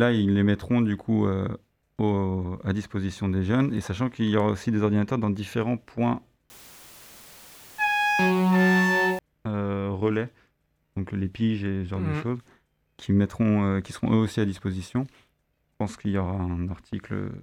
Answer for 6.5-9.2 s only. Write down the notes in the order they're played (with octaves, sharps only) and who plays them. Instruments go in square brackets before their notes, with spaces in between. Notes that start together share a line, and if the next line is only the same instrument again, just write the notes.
[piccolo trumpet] G#5
[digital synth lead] F#3
[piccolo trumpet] A5